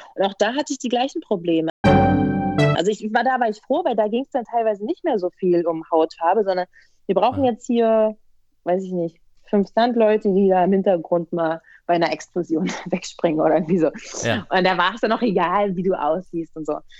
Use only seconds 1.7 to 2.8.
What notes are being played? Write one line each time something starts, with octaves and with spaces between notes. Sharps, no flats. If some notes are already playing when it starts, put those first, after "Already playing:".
A1 G2 D3 F#3 C4 G5
D3 E5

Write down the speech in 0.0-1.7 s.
Und auch da hatte ich die gleichen Probleme.